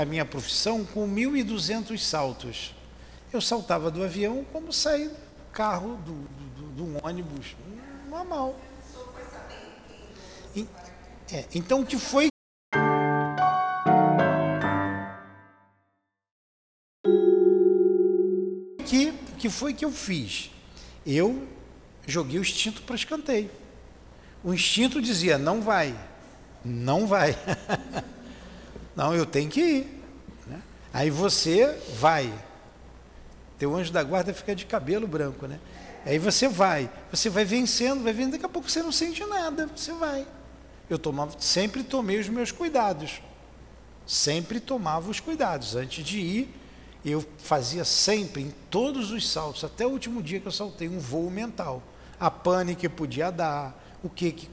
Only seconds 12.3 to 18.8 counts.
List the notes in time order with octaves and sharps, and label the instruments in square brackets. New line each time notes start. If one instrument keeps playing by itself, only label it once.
[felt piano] D3 A3 G4 A5 G6 C7
F#5 C#6
D#3 F#3 A3 F5 F#5
G#1 C#5 E5 G6
G2 A6
[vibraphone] G3 F4 F#4 G#4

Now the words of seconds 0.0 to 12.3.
a minha profissão com 1.200 saltos. Eu saltava do avião como sair do carro, do, do, do- do ônibus, normal. E- é, então o que foi